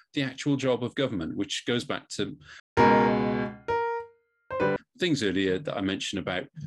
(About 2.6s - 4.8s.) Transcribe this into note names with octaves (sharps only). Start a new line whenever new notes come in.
C#2 B2 G#3 A#4
A#4
C5
D3 G3 B4